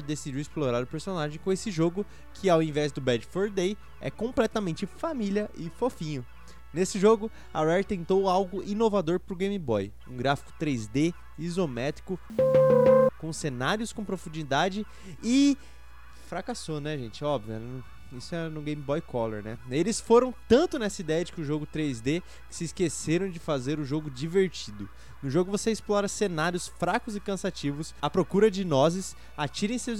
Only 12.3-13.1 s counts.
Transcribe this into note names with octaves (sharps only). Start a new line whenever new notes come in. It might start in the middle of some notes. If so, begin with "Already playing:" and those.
Already playing: A3
D3 C5
D3 C5
A3 B4
A3 C5